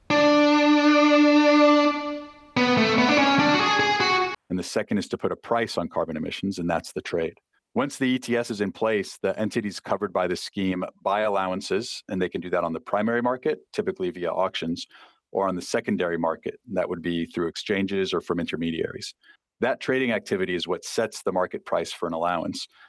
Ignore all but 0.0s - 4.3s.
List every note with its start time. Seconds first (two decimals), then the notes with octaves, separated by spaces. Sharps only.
0.11 D4
2.57 B3
2.77 A3
2.98 B3
3.09 D4
3.18 C#4
3.39 D4
3.54 F#4
3.59 G#4
3.80 G#4
4.01 F#4